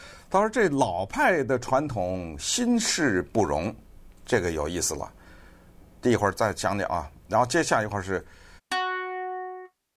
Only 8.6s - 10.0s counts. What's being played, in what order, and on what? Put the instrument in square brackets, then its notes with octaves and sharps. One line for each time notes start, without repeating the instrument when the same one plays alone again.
[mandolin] F#4